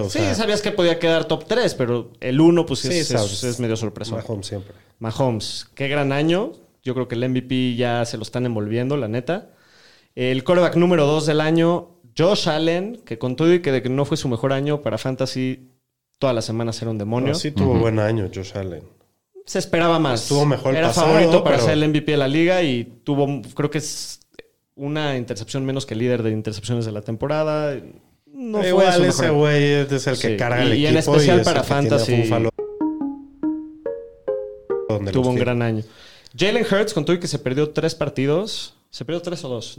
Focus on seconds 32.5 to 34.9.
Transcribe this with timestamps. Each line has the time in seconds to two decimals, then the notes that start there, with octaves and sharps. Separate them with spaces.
32.59 G#4
32.81 D#4
33.01 C#4
33.43 D#4
33.86 A#4 C#5
34.28 G#4 C5
34.70 G4 A#4